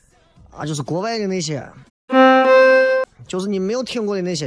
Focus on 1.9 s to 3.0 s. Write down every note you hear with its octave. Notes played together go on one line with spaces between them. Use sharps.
C4
C5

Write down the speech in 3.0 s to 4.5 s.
就是你没有听过的那些。